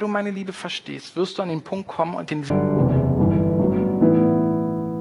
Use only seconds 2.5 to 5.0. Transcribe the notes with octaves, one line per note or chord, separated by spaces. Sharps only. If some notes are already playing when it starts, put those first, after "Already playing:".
Already playing: G1 F#2 D3 G3
F#1 E2 C3
G1 G2 E3
A1 G2 F#3 B3
A2 E3 B3 E4